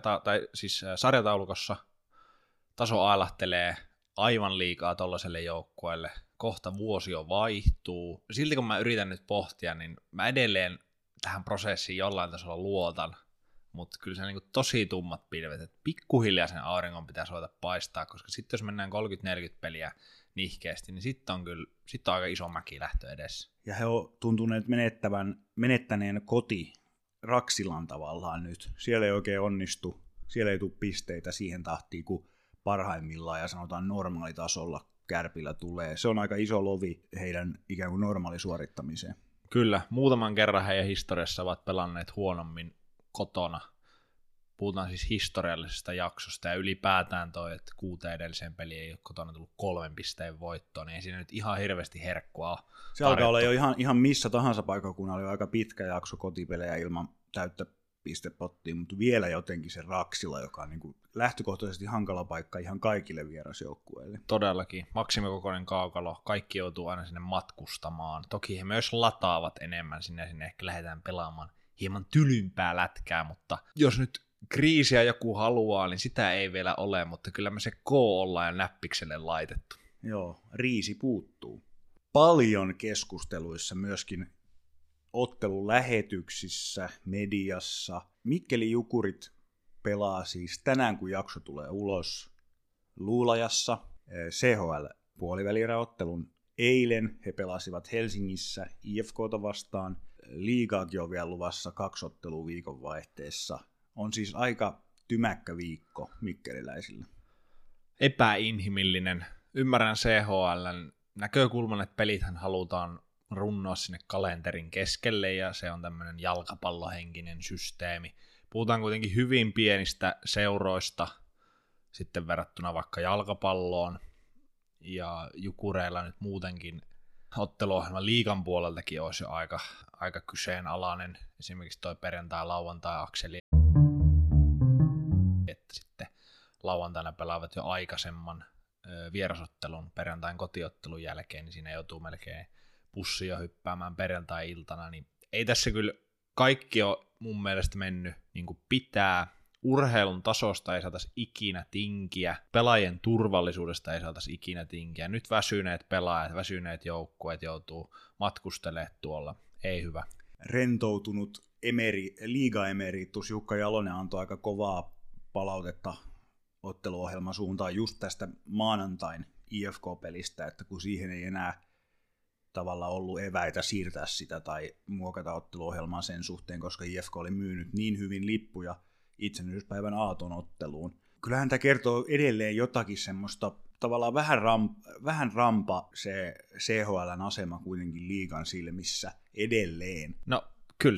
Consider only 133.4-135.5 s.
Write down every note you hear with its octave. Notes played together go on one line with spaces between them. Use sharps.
D#2
D3
D#2
D2
C3
D#3
F#2